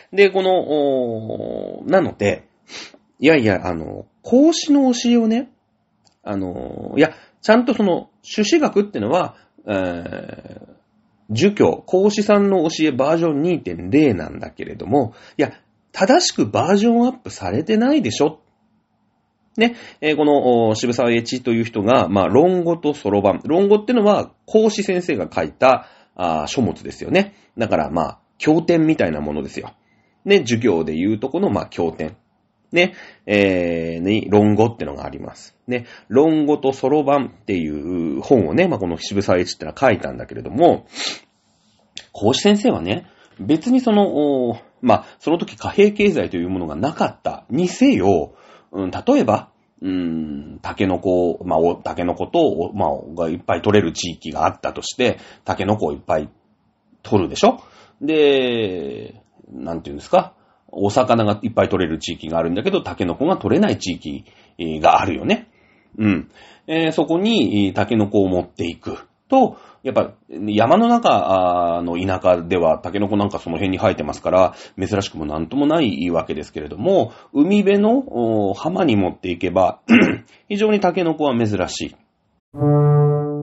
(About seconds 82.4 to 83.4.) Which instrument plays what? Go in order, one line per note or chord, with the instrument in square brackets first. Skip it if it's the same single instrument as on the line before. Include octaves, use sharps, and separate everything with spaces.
[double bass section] D3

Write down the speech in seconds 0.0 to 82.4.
で、この、なので、いやいや、あの、孔子の教えをね、あの、いや、ちゃんとその、朱子学ってのは、えー、儒教、孔子さんの教えバージョン2.0なんだけれども、いや、正しくバージョンアップされてないでしょ？ね、えー、この渋沢栄一という人が、まあ、論語とそろばん。論語ってのは、孔子先生が書いたあ書物ですよね。だから、まあ、経典みたいなものですよ。ね、授業で言うとこの、まあ、経典。ね、えー、に、論語ってのがあります。ね、論語とそろばんっていう本をね、まあ、この渋沢栄一ってのは書いたんだけれども、孔子先生はね、別にその、まあ、その時貨幣経済というものがなかったにせよ、うん、例えば、うーん、タケノコ、まあ、タケノコと、まあ、がいっぱい取れる地域があったとして、タケノコをいっぱい取るでしょ？で、なんていうんですか？お魚がいっぱい取れる地域があるんだけど、タケノコが取れない地域があるよね。うん。えー、そこにタケノコを持っていくと、やっぱ山の中の田舎ではタケノコなんかその辺に生えてますから、珍しくもなんともないわけですけれども、海辺の浜に持っていけば、非常にタケノコは珍し